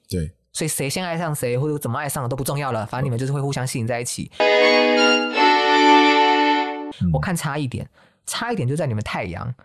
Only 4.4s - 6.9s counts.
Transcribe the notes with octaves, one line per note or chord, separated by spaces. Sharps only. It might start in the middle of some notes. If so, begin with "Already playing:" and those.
Already playing: B3 D#4 G#4
C#6
F6
D4 F#4 A4 E6
D6